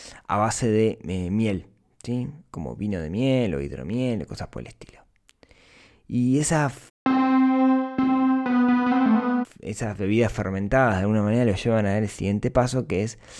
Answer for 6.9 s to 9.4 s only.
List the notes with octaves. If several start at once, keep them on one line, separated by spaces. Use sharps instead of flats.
C4
C4
B3
B3
B3
C4
A3
B3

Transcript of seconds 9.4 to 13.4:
esas bebidas fermentadas de alguna manera lo llevan a dar el siguiente paso, que es